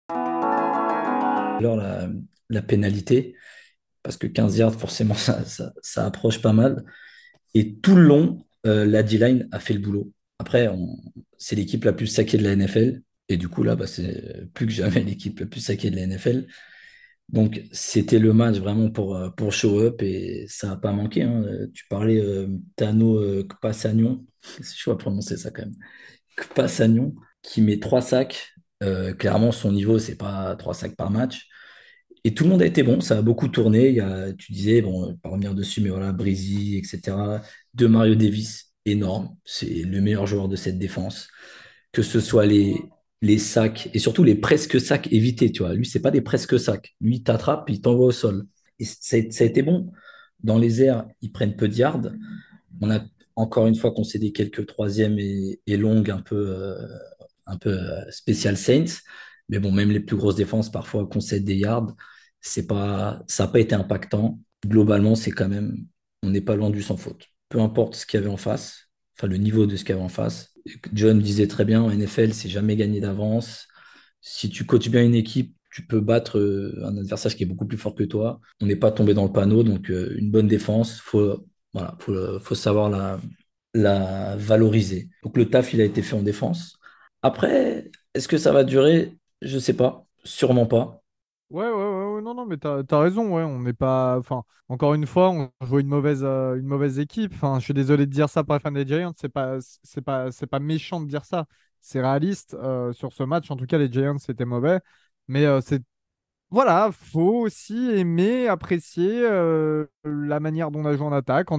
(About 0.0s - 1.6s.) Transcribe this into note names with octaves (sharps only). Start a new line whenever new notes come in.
E3
B3
E3
A3 C#4
A5
E3 G#5
A3 C#4
D#3 G#5
G#3 B3
D#3 F#5
G#3 B3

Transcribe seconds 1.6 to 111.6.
l'heure, la, pénalité. Parce que 15 yards, forcément, ça, ça, approche pas mal. Et tout le long, la D-line a fait le boulot. Après, c'est l'équipe la plus saquée de la NFL. Et du coup, là, bah, c'est plus que jamais l'équipe la plus saquée de la NFL. Donc, c'était le match vraiment pour, euh, pour show up et ça n'a pas manqué. Hein. Tu parlais euh, Tano euh, Kpasagnon, je vais prononcer ça quand même, Kpasagnon, qui met trois sacs. Euh, clairement, son niveau, c'est pas trois sacs par match. Et tout le monde a été bon, ça a beaucoup tourné. Il y a, tu disais, bon, pas revenir dessus, mais voilà, Breezy, etc. De Mario Davis, C'est le meilleur joueur de cette défense. Que ce soit les, sacs et surtout les presque sacs évités, tu vois. Lui, c'est pas des presque sacs. Lui, il t'attrape, il t'envoie au sol. Et ça, a été bon. Dans les airs, ils prennent peu de yards. On a encore une fois concédé quelques troisièmes et, et longues un peu, euh, un peu euh, spécial Saints. Mais bon, même les plus grosses défenses parfois concèdent des yards. C'est pas, ça n'a pas été impactant. Globalement, c'est quand même, on n'est pas loin du sans faute. Peu importe ce qu'il y avait en face, enfin le niveau de ce qu'il y avait en face. John disait très bien, en NFL, c'est jamais gagné d'avance. Si tu coaches bien une équipe, tu peux battre euh, un adversaire qui est beaucoup plus fort que toi. On n'est pas tombé dans le panneau, donc euh, une bonne défense, faut, voilà, faut, savoir la, valoriser. Donc le taf, il a été fait en défense. Après, est-ce que ça va durer? Je sais pas, sûrement pas. Ouais, ouais, ouais, non, non, mais t'as, t'as raison, ouais, on n'est pas. Enfin, encore une fois, on joue une mauvaise, euh, une mauvaise équipe. Enfin, je suis désolé de dire ça pour les fans des Giants, c'est pas, c'est pas, c'est pas méchant de dire ça. C'est réaliste. euh, sur ce match, en tout cas, les Giants, c'était mauvais. Mais euh, c'est. Voilà, faut aussi aimer, apprécier euh, la manière dont on a joué en attaque, en